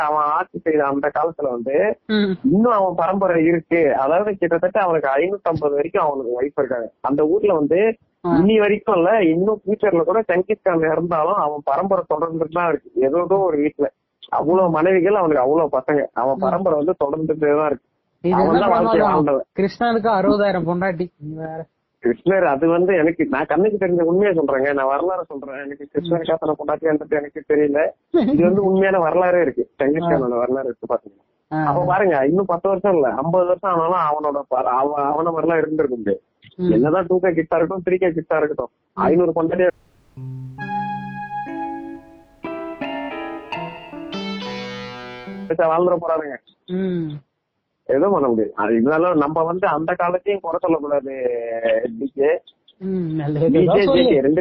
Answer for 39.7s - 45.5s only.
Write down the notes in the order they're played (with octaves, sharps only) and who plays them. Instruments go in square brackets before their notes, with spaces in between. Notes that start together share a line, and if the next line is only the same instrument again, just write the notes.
[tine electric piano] C3
[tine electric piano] C#3 G3 [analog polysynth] G#5
[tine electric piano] C#4 E4
[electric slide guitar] E4 G4 E5
C#4 D5 E5 F5 A5 A#5
E4 G#4 A4 D#5 G5
E3 F4 E5 F5 A5 A#5
[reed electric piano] D4 E4
[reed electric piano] G3 [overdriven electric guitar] A4
[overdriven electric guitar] F#4 B4
[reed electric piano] G3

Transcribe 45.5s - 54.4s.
வச்சா வாழ்ந்துட போறாருங்க. எதுவும் பண்ண முடியாது. இருந்தாலும் நம்ம வந்து அந்த காலத்தையும் குறை சொல்லக்கூடாது ரெண்டு